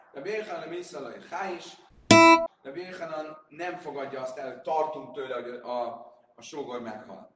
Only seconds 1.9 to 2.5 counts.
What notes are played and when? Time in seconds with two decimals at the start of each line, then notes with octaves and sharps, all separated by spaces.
2.11 E4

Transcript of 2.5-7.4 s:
de Birchanan nem fogadja azt el, hogy tartunk tőle, hogy a, a sógor meghal.